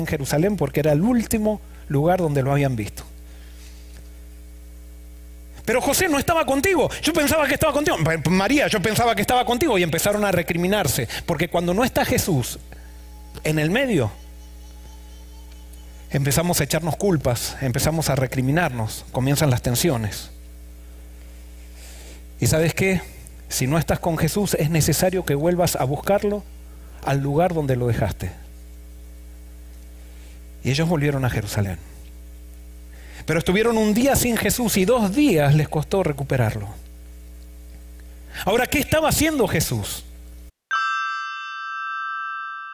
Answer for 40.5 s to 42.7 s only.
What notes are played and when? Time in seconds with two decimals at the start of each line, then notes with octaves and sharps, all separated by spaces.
40.71 D6 E6 G6